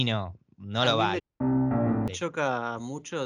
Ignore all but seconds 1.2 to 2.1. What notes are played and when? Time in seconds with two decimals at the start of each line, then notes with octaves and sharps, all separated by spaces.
1.40 C2 C3
1.71 A#1 A#2
1.86 A2